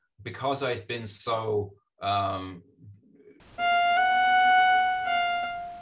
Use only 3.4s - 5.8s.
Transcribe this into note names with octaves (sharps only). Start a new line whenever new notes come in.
F5
F#5
F5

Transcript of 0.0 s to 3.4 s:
because I'd been so um,